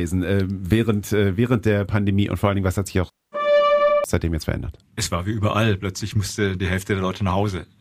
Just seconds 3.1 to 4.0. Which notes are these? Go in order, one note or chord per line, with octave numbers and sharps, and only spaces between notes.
D5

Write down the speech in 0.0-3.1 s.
Gewesen äh, während, äh, während der Pandemie und vor allen Dingen, was hat sich auch